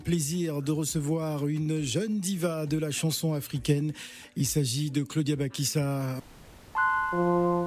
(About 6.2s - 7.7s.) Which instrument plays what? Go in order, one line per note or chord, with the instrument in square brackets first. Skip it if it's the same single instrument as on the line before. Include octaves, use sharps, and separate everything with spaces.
[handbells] A5 C6 F#6
[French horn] F3